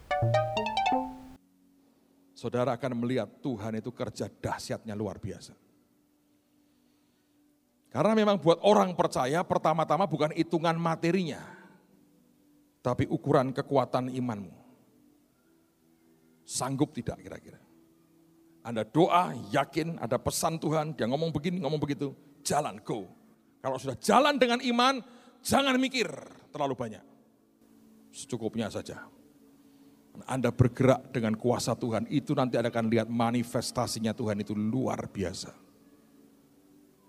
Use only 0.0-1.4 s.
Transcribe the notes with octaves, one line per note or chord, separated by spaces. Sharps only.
D5 F#5
A#2
D#5 G5
A3 A#5
A5
G5
F#5 A5
C4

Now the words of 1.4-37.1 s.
Saudara akan melihat Tuhan itu kerja dahsyatnya luar biasa. Karena memang buat orang percaya pertama-tama bukan hitungan materinya, tapi ukuran kekuatan imanmu. Sanggup tidak kira-kira? Anda doa, yakin ada pesan Tuhan, dia ngomong begini, ngomong begitu, jalan, go. Kalau sudah jalan dengan iman, jangan mikir terlalu banyak. Secukupnya saja. Anda bergerak dengan kuasa Tuhan, itu nanti Anda akan lihat manifestasinya Tuhan itu luar biasa.